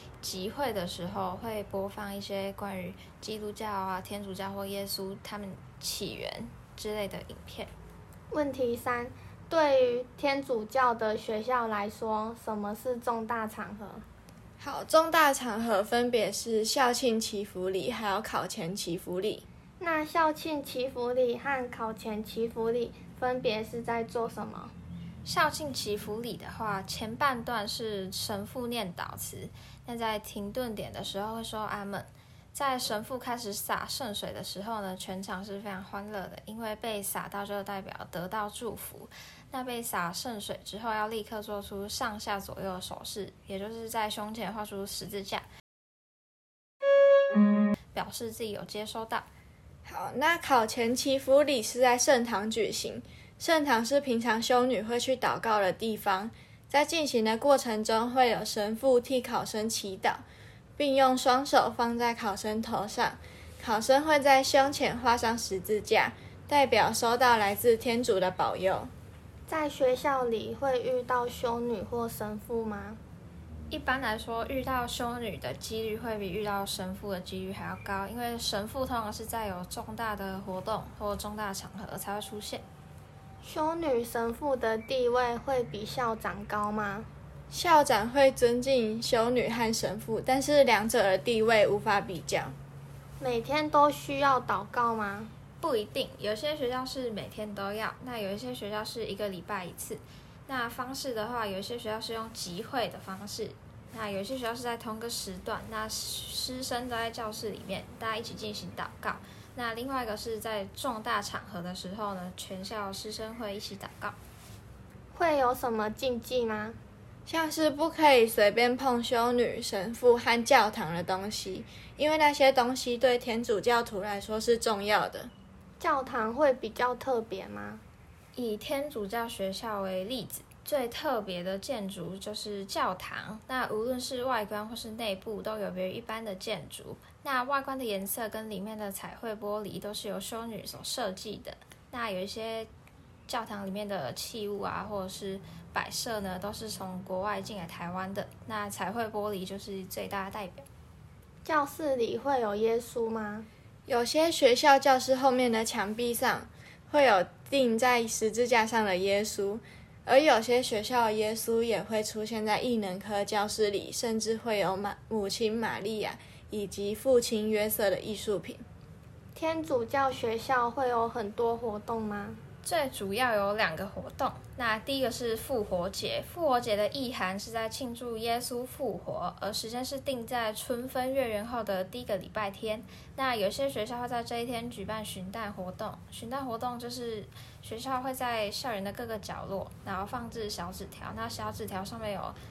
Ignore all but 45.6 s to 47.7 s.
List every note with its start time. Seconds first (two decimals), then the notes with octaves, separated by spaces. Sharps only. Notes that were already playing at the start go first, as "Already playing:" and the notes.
46.83 C#5
47.31 G#3